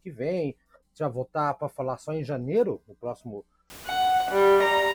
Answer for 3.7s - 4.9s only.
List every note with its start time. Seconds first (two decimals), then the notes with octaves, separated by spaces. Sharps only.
3.86 F#5
4.31 G3
4.63 A#5